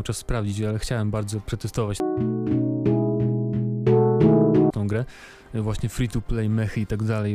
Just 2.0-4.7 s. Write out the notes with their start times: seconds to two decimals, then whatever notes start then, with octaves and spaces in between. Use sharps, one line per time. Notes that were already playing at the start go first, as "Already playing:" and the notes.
Already playing: D#4 F#4
2.17 B2 A3
2.47 D#4
2.51 B2 A3 C#4
2.86 B2 G#3 E4 G#4
3.20 B2 G#3
3.53 B2 G#3
3.87 B2 G#3 F#4 A4
4.20 D#3 A3 E4 G#4
4.55 D#3 D#4 F#4